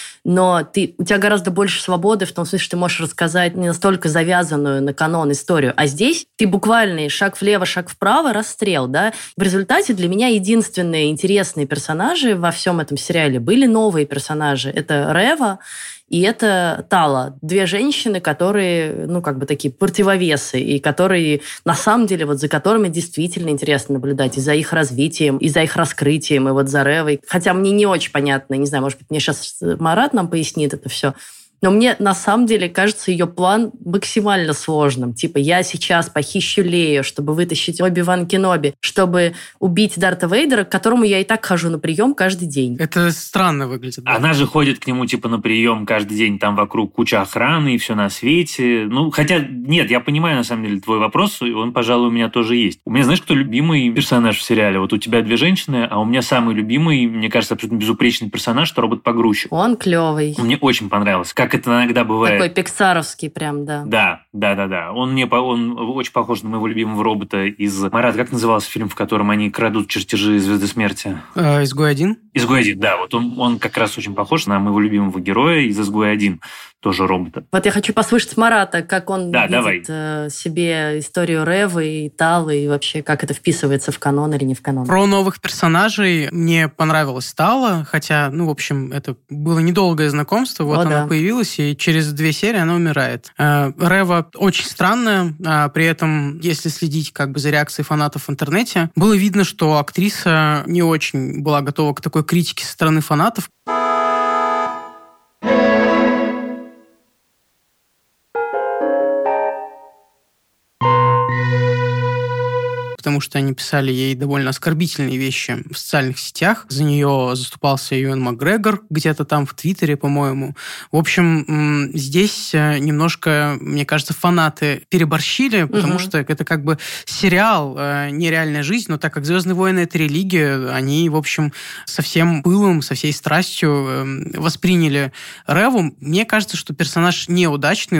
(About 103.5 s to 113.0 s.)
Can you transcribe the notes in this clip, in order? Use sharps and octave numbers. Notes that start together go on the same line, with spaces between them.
B3 E4 G#4 A4
A3 B3 E4 B4 C#5
A#4 G#5
G#4 B4 C5 F5
C#4 D#4 C#5
G#4
G#4 C#5 D#5 G5 A5 A#5
B2 B4 A#5 C6
B2 B4 A#6 B6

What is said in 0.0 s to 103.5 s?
но ты, у тебя гораздо больше свободы в том смысле, что ты можешь рассказать не настолько завязанную на канон историю. А здесь ты буквально шаг влево, шаг вправо, расстрел. Да? В результате для меня единственные интересные персонажи во всем этом сериале были новые персонажи. Это Рева и это Тала. Две женщины, которые, ну, как бы такие противовесы, и которые, на самом деле, вот за которыми действительно интересно наблюдать, и за их развитием, и за их раскрытием, и вот за Ревой. Хотя мне не очень понятно, не знаю, может быть, мне сейчас Марат нам пояснит это все. Но мне на самом деле кажется ее план максимально сложным. Типа, я сейчас похищу Лею, чтобы вытащить Оби-Ван Кеноби, чтобы убить Дарта Вейдера, к которому я и так хожу на прием каждый день. Это странно выглядит. Да? Она же ходит к нему типа на прием каждый день, там вокруг куча охраны и все на свете. Ну, хотя, нет, я понимаю на самом деле твой вопрос, и он, пожалуй, у меня тоже есть. У меня, знаешь, кто любимый персонаж в сериале? Вот у тебя две женщины, а у меня самый любимый, мне кажется, абсолютно безупречный персонаж, это робот-погрузчик. Он клевый. Мне очень понравился. Как как это иногда бывает. Такой пиксаровский прям, да. Да, да, да, да. Он мне он очень похож на моего любимого робота из Марат. Как назывался фильм, в котором они крадут чертежи Звезды Смерти? Э, Изгой один. Изгой один, да. Вот он, он как раз очень похож на моего любимого героя из Изгой один тоже робота. Вот я хочу послушать Марата, как он да, видит давай. Э, себе историю Ревы и Талы, и вообще, как это вписывается в канон или не в канон. Про новых персонажей мне понравилось Тала, хотя, ну, в общем, это было недолгое знакомство, вот О, она да. появилась, и через две серии она умирает. Э, Рева очень странная, а при этом, если следить как бы за реакцией фанатов в интернете, было видно, что актриса не очень была готова к такой критике со стороны фанатов,